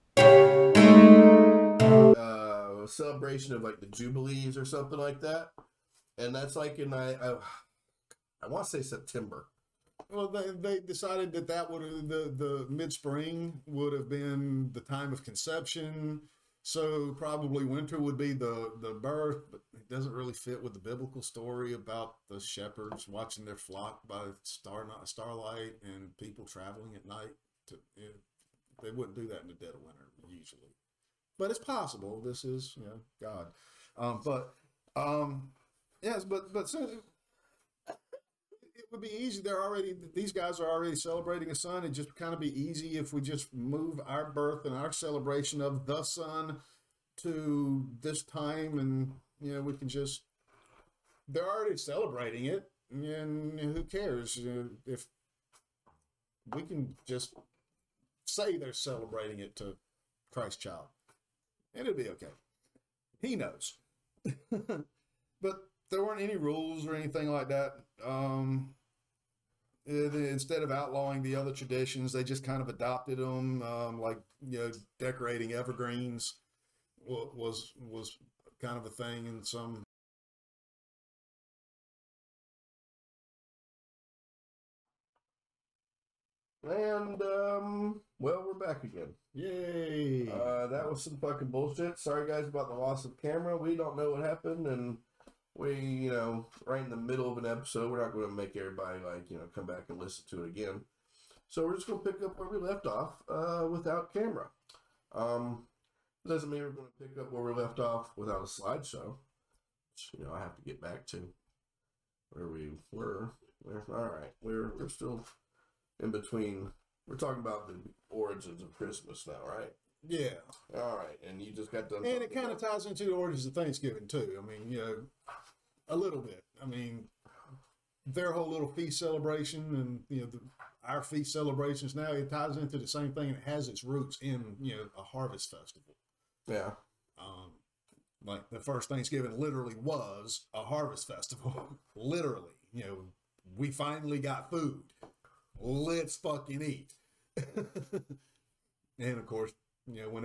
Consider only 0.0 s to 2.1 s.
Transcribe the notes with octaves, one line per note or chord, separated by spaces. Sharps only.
C#3 G4 C#5
G#3 A3 D#4
C3 A3